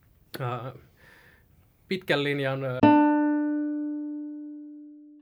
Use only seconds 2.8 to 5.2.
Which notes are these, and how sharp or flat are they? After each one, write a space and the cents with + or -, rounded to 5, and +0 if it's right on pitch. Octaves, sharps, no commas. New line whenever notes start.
D4 +20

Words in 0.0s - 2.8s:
äh, pitkän linjan